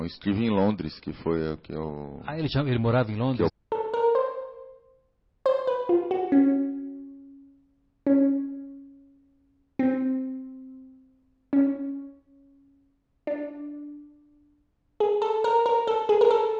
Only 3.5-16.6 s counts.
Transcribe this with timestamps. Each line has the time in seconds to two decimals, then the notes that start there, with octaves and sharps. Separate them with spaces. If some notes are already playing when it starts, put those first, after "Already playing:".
3.72 A4
3.94 A#4
4.15 C5
5.46 C5
5.67 B4
5.89 F4
6.11 F#4
6.32 C#4
8.07 C#4
9.79 C4
11.53 C#4
13.27 D4
15.00 G#4
15.22 A4
15.44 A#4
15.66 A#4
15.87 A4
16.09 G#4
16.21 A#4
16.31 A4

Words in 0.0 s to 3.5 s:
estive em Londres, que foi que eu. Ah, ele, ele morava em Londres?